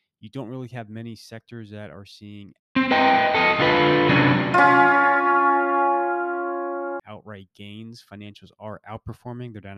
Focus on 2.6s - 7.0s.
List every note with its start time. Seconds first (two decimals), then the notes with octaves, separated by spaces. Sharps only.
2.76 C4
2.91 B4 D#5 G5
3.34 A4 D#5
3.60 D3 F4 B4
4.09 C3 F#3 C#4 D4
4.54 C#4 F4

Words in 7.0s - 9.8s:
outright gains. Financials are outperforming, they're down